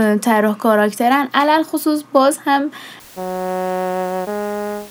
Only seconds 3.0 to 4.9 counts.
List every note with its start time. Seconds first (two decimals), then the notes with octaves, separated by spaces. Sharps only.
3.18 F#3
4.27 G#3